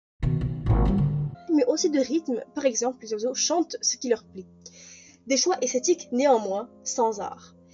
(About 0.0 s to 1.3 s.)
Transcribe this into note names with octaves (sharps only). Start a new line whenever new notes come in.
B2 D#3
B1
G#1 A#2
F3 G3
D3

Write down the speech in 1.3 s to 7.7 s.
mais aussi de rythme. Par exemple, les oiseaux chantent ce qui leur plaît. Des choix esthétiques néanmoins, sans art.